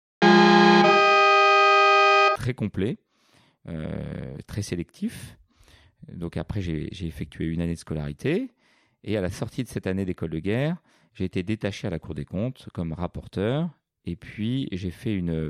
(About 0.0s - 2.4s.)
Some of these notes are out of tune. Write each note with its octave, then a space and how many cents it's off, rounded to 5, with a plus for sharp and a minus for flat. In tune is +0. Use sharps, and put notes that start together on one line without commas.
F3 +0 G#3 -20 G#5 -35
G4 +20 D#5 +0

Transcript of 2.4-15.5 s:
très complet, très sélectif. Donc après j'ai effectué une année de scolarité et à la sortie de cette année d'école de guerre, j'ai été détaché à la Cour des comptes comme rapporteur et puis, j'ai fait une